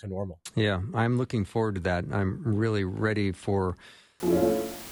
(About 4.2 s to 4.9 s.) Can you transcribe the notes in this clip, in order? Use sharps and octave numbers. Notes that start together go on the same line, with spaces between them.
F3 A3 C#4 E4 F4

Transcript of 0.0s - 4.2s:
to normal. Yeah, I'm looking forward to that. I'm really ready for